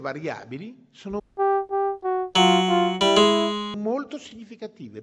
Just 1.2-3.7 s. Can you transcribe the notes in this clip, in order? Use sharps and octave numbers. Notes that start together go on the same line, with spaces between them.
G4
G4
F#4
F#3 F4
F4
G3 E4
G#3